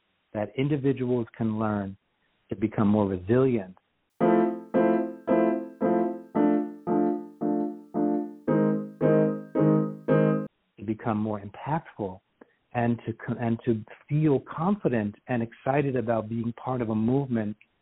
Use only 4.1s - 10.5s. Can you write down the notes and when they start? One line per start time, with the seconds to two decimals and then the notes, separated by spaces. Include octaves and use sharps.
4.21 F3 A3 C4 E4
4.74 F3 A3 C4 E4
5.27 F3 A3 C4 E4
5.81 F3 A3 C4 E4
6.35 F3 A3 D4
6.87 F3 A3 D4
7.41 F3 A3 D4
7.94 F3 A3 D4
8.47 D#3 G#3 C4 D#4
9.01 D#3 G#3 C4 D#4
9.55 D#3 G#3 C4 D#4
10.08 D#3 G#3 C4 D#4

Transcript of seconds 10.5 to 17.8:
to become more impactful and to and to feel confident and excited about being part of a movement